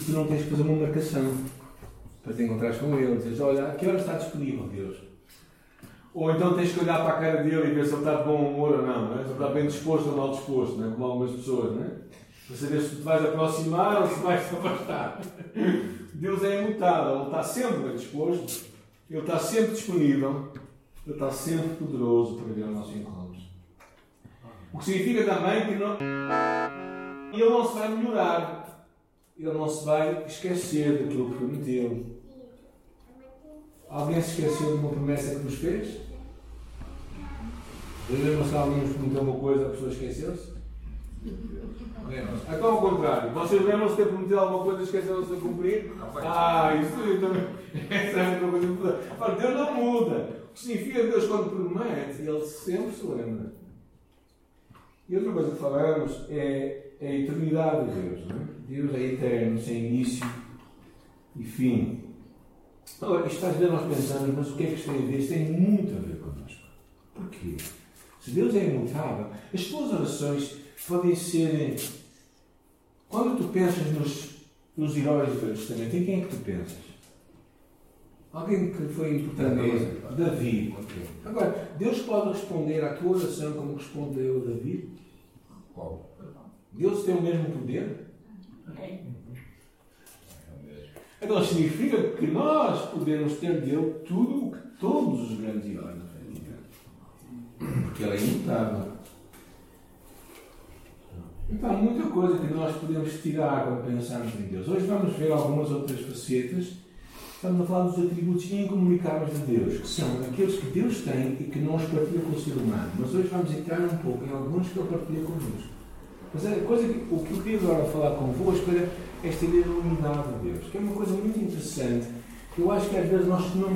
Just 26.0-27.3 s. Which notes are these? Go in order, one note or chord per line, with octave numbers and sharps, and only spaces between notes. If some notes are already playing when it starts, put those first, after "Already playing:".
Already playing: C#3
B3 E4 A4
F#3